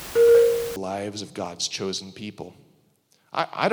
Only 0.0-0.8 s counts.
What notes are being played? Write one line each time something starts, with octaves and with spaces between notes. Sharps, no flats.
A#4
A#4
C5